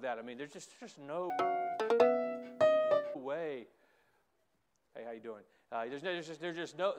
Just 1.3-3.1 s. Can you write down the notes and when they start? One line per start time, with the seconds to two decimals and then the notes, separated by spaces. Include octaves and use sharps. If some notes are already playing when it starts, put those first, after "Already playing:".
Already playing: F#5
1.39 F#3 F5
1.80 A3
1.90 A#3
2.00 B3 E5
2.61 D#5
2.91 D5